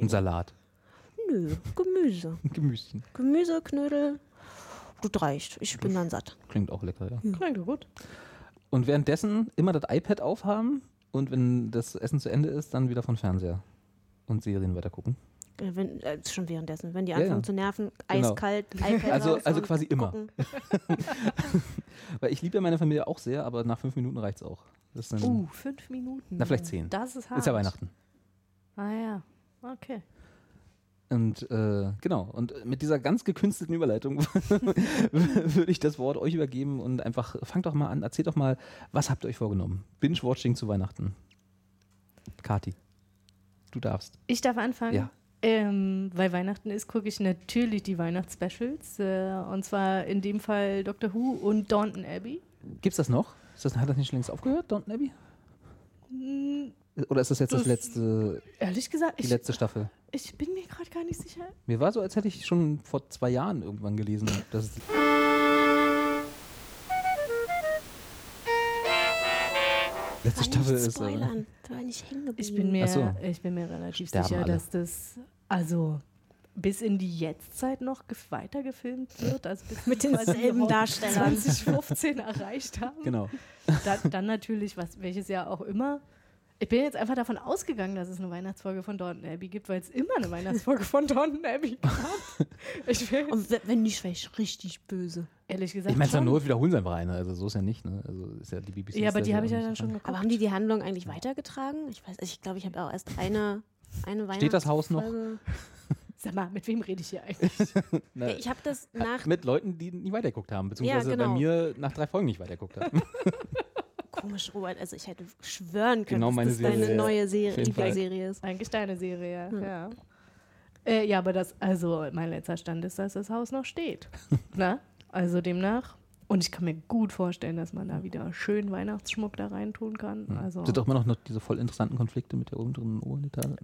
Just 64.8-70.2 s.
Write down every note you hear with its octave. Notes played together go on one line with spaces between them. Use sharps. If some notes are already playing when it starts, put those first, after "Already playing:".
D4 A4
F#5
F#5
D5
A#4
F5
D#5
A#4
F3 A#3 F4 E5
F2 B2
A2 F3 C#5
D2 G2